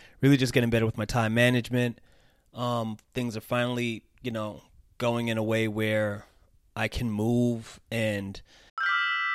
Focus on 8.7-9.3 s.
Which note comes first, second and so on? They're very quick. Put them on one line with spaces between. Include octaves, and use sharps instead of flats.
E6 G6 F6 B6 D6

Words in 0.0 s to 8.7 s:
really just getting better with my time management. Um, things are finally, you know, going in a way where I can move and